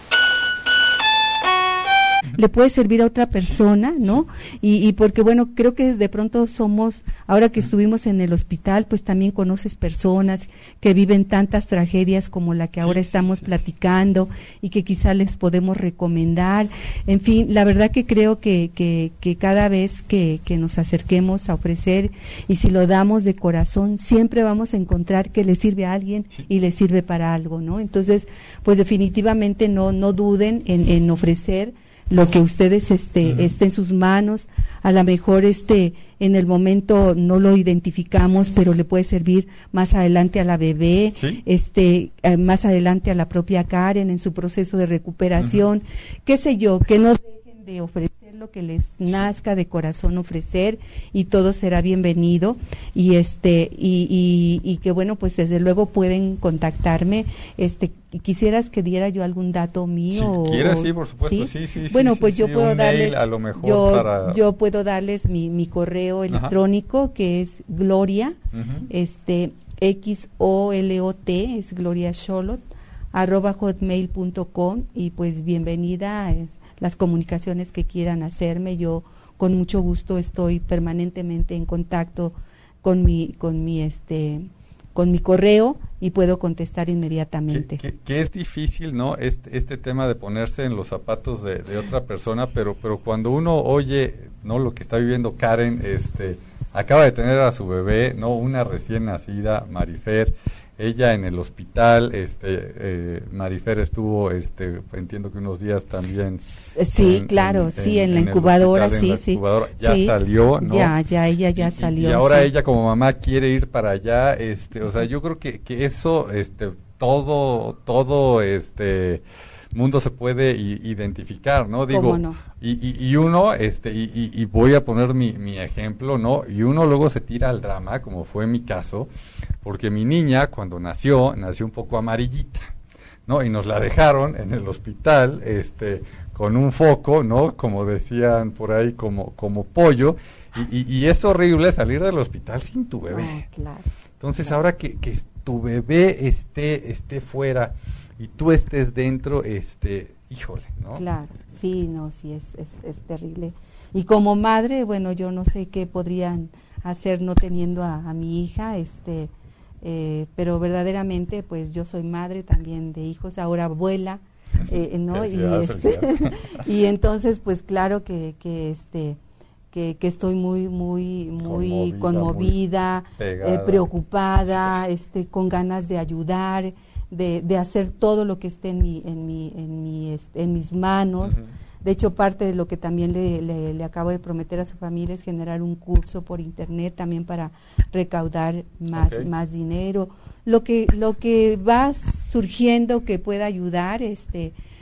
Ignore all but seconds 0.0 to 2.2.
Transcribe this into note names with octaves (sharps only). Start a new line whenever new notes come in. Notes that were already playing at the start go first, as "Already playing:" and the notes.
F#6
F#6
A5
F#4
G5